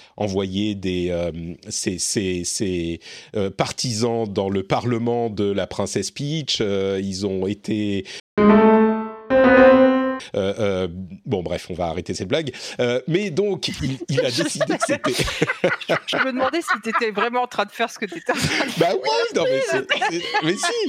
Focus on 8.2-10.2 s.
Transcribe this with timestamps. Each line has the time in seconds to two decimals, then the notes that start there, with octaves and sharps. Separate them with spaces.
8.38 G#3
8.49 A3
9.30 C4
9.44 B3
9.57 C4